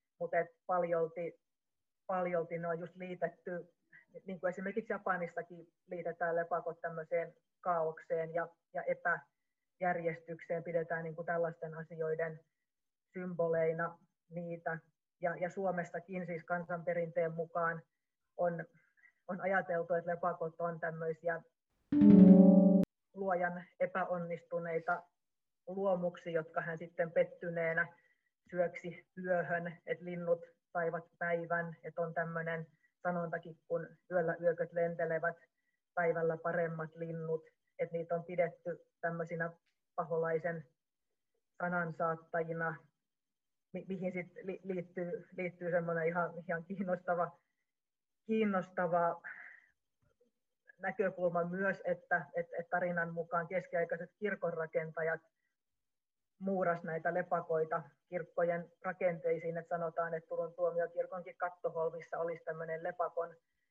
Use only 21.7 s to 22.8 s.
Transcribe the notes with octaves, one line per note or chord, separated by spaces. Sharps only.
D4
G#3
F#3
G3
C#4